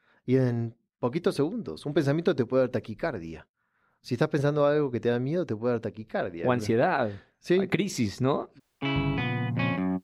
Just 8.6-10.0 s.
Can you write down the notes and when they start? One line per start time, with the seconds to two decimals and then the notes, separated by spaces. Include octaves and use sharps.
8.82 C#3 E4
8.96 G1
9.18 A#2 C#3 F3 B3
9.57 F2 C#4
9.78 F#2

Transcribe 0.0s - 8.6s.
Y en poquitos segundos. Un pensamiento te puede dar taquicardia. Si estás pensando algo que te da miedo, te puede dar taquicardia. O ansiedad. Sí. Crisis, ¿no?